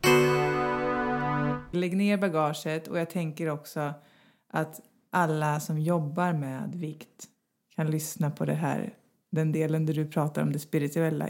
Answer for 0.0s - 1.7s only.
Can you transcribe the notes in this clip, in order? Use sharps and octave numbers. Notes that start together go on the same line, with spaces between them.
D3 B3 F#4 C5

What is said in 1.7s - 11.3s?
lägg ner bagaget och jag tänker också att alla som jobbar med vikt kan lyssna på det här, den delen där du pratar om det spirituella